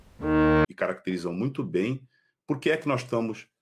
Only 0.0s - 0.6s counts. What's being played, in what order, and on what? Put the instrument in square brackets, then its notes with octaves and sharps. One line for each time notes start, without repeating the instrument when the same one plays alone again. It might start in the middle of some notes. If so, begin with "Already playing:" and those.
[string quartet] D#2 D#3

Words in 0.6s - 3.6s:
e caracterizam muito bem por que é que nós estamos